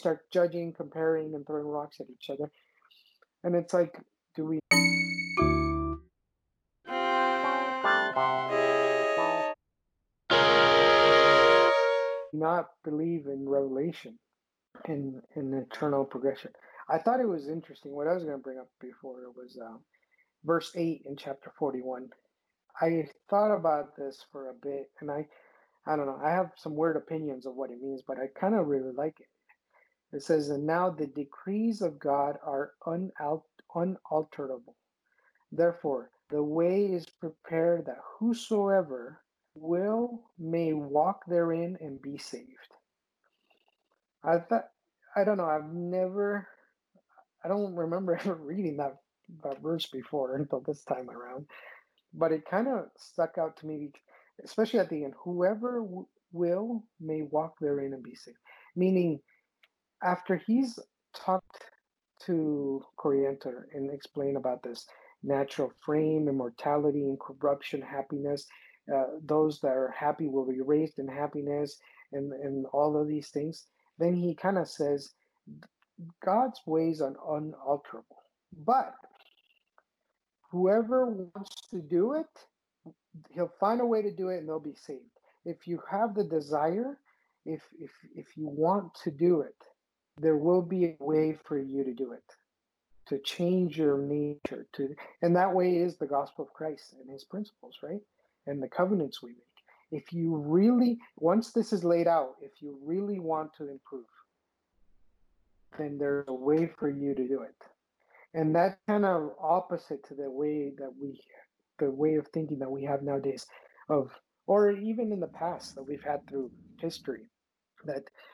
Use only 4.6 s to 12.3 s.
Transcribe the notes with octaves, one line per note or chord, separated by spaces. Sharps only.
F3 C#4 D#4 C#7
D2 E4 F#4 D6
C4 F4 G4 G5
C#4
G3 A3 G4 C6 F#6 A6
C3 E5 F#5 C6
E4 G4 G#4 C#5 D#5
E3 D#4 A5
F4 G#4 A#4 C#5 D#5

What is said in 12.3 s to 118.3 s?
not believe in revelation, in in eternal progression? I thought it was interesting. What I was going to bring up before was uh, verse 8 in chapter 41. I thought about this for a bit, and I, I don't know, I have some weird opinions of what it means, but I kind of really like it. It says, And now the decrees of God are unal- unalterable. Therefore, the way is prepared that whosoever will may walk therein and be saved. I thought, I don't know, I've never I don't remember ever reading that, that verse before until this time around, but it kind of stuck out to me, especially at the end. Whoever w- will may walk therein and be saved. Meaning, after he's talked to Corianton and explained about this natural frame, immortality, and corruption, happiness, uh, those that are happy will be raised in happiness, and, and all of these things. Then he kind of says, God's ways are unalterable. But whoever wants to do it, he'll find a way to do it and they'll be saved. If you have the desire, if if if you want to do it, there will be a way for you to do it. To change your nature to and that way is the gospel of Christ and his principles, right? And the covenants we make. If you really once this is laid out, if you really want to improve, then there's a way for you to do it. And that's kind of opposite to the way that we, the way of thinking that we have nowadays, of or even in the past that we've had through history, that